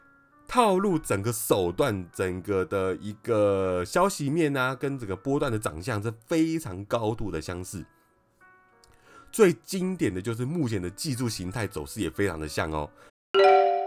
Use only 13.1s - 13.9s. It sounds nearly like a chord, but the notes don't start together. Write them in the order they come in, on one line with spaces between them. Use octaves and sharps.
G4 D5 F#5 F5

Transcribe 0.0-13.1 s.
套路整个手段，整个的一个消息面啊，跟整个波段的长相是非常高度的相似。最经典的就是目前的技术形态走势也非常的像哦。